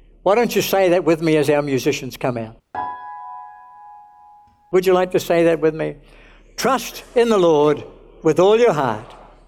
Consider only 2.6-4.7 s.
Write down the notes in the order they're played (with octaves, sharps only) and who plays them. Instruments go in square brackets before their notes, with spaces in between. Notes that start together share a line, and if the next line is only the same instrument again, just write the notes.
[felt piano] F#5 B5 [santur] G#5